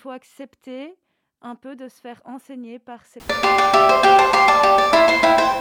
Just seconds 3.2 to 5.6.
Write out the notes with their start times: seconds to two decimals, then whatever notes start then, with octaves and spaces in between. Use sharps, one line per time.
3.29 D5
3.43 G4 C6
3.58 D5 G5
3.73 G4 E5
3.89 C5
4.03 G4 G5
4.19 C5 A5
4.33 G4 C6
4.48 D5 A5
4.63 G4 A5
4.78 D5
4.93 E4 C6
5.08 C5 C6
5.23 E4 G5
5.38 C5 G5